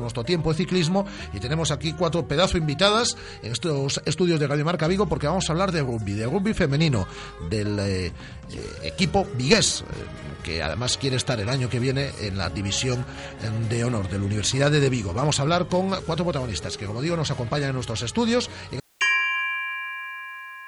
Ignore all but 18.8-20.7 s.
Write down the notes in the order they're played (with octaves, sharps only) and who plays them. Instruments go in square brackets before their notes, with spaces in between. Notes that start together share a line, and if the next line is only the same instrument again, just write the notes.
[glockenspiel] C6 G#6 A#6 D7 F7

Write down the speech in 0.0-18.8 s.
nuestro tiempo de ciclismo. Y tenemos aquí cuatro pedazos invitadas en estos estudios de Radio Marca Vigo, porque vamos a hablar de rugby, de rugby femenino, del eh, equipo vigués que además quiere estar el año que viene en la división de honor de la Universidad de Vigo. Vamos a hablar con cuatro protagonistas que, como digo, nos acompañan en nuestros estudios en